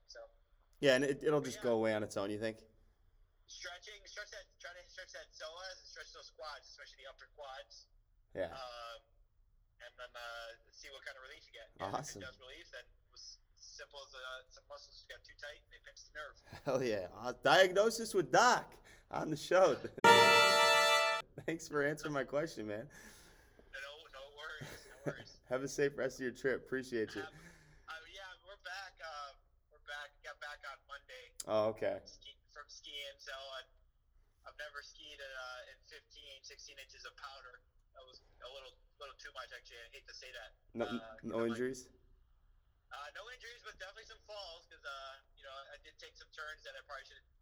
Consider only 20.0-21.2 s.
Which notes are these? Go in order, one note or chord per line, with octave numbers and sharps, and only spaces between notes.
A#4 D5 E5 A5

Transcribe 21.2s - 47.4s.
Thanks for answering my question, man. No, no worries, no worries. Have a safe rest of your trip. Appreciate you. Um, uh, yeah, we're back. Uh, we're back. Got back on Monday Oh, okay. ski, from skiing. So I, I've never skied at, uh, in 15, 16 inches of powder. That was a little, little too much actually. I hate to say that. No, Uh, no I'm like- injuries. Uh, no injuries, but definitely some falls because uh, you know I did take some turns that I probably should